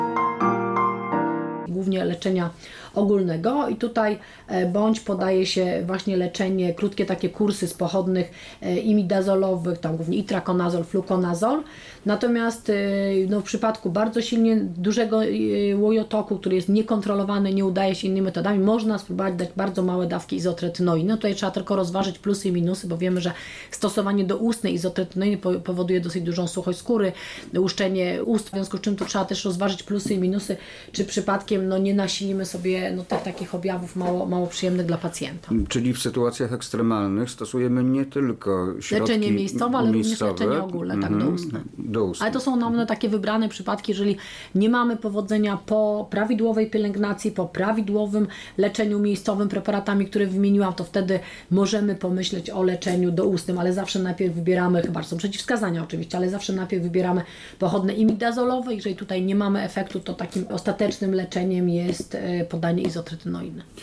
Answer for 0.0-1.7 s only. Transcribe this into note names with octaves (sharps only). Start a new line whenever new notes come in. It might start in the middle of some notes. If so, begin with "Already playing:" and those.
Already playing: A2 E3 A#3 A#5
C6
A#2 G3 A#3 D6
C6
E3 A#3 D4 A#5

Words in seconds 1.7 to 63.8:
głównie leczenia ogólnego i tutaj bądź podaje się właśnie leczenie, krótkie takie kursy z pochodnych e, tam głównie itrakonazol, flukonazol. Natomiast e, no, w przypadku bardzo silnie dużego e, łojotoku, który jest niekontrolowany, nie udaje się innymi metodami, można spróbować dać bardzo małe dawki izotretynoiny. No tutaj trzeba tylko rozważyć plusy i minusy, bo wiemy, że stosowanie do ustnej izotretynoiny po- powoduje dosyć dużą suchość skóry, łuszczenie ust, w związku z czym tu trzeba też rozważyć plusy i minusy, czy przypadkiem no, nie nasilimy sobie no, tych takich objawów mało, mało przyjemnych dla pacjenta. Czyli w sytuacjach ekstremalnych stosujemy nie tylko środki miejscowe, ale również leczenie ogólne, tak, mhm, doustne. doustne. Ale to są nam takie wybrane przypadki, jeżeli nie mamy powodzenia po prawidłowej pielęgnacji, po prawidłowym leczeniu miejscowym preparatami, które wymieniłam, to wtedy możemy pomyśleć o leczeniu doustnym, ale zawsze najpierw wybieramy, chyba są przeciwwskazania oczywiście, ale zawsze najpierw wybieramy pochodne imidazolowe. Jeżeli tutaj nie mamy efektu, to takim ostatecznym leczeniem jest e, podanie izotretynoiny.